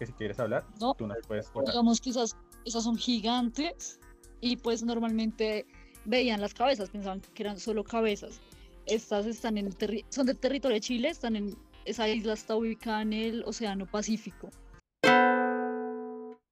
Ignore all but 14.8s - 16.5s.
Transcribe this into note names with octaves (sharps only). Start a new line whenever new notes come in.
B3 A4 C5